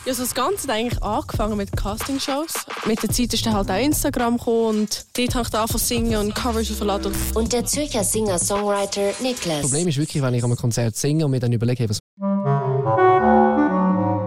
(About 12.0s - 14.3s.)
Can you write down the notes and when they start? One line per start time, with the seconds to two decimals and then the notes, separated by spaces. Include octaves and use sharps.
12.20 G3
12.44 C#3
12.60 C3
12.83 A2
12.97 F#4
13.20 D2
13.57 D4
13.69 F#3
13.93 G#2